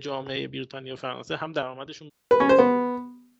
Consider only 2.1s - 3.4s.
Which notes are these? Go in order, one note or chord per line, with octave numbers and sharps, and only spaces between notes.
B4
C#4
C5
B3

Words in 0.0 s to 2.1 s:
جامعه بریتانیا و فرانسه هم درآمدشون